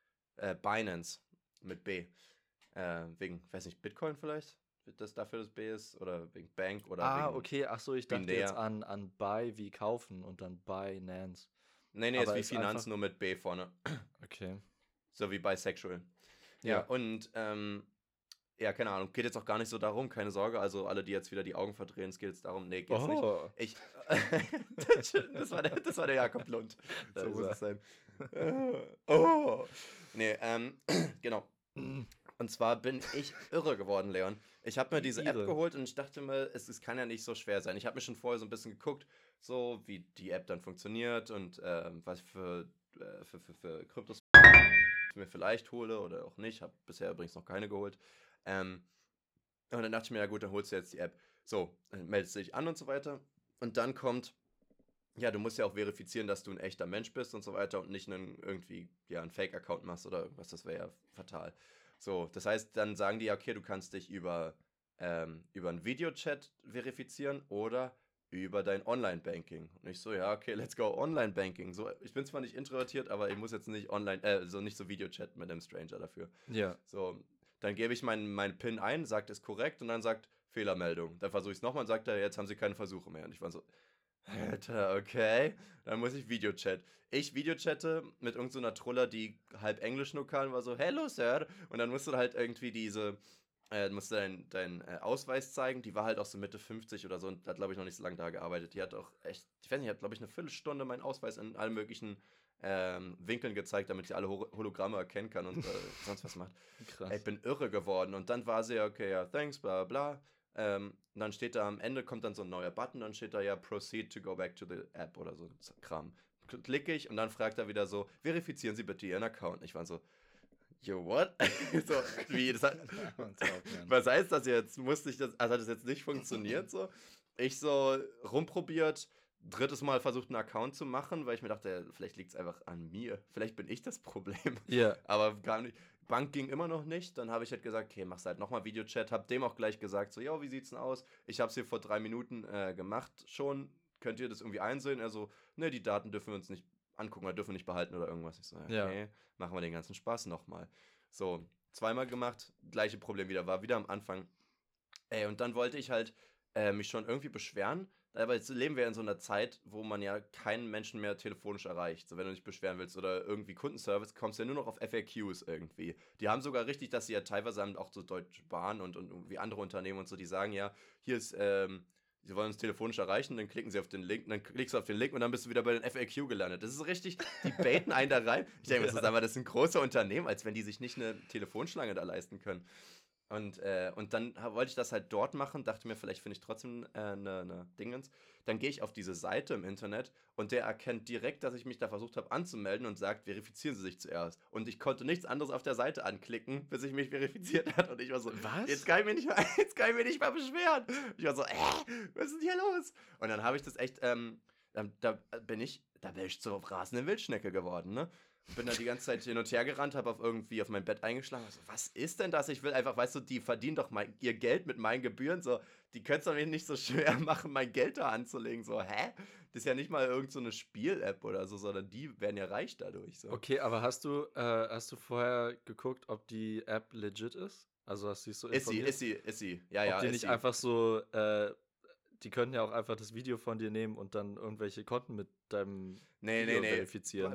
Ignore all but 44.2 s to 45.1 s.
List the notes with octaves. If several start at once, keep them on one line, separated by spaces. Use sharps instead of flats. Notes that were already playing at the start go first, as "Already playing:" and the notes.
G#6
A#6
D7